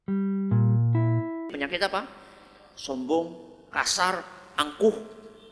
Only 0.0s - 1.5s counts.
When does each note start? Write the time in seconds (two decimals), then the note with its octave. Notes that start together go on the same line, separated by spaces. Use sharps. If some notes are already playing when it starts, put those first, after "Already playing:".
0.08 G3
0.51 A#2
0.95 E4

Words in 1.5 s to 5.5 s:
penyakit apa? Sombong, kasar, angkuh.